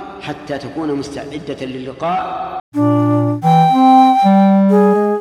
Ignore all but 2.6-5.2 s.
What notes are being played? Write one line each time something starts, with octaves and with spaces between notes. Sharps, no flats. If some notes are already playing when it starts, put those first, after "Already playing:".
A#2 D4
E3 G5
C4
G3
G#4
G#3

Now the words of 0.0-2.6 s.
حتى تكون مستعدة للقاء